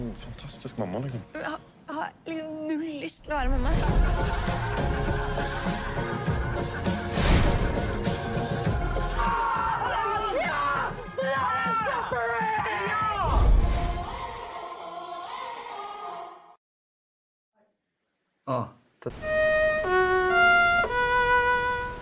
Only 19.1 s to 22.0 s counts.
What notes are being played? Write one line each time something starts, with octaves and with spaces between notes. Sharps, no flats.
D#5
F#4
F5
B4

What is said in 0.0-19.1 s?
en fantastisk mamma. liksom. Jeg har, jeg har liksom null lyst til å være mamma. To